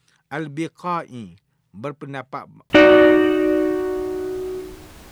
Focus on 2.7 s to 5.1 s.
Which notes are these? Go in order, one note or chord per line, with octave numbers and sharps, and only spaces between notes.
D#4 F#4 D5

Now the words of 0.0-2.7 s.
Al-Biqai berpendapat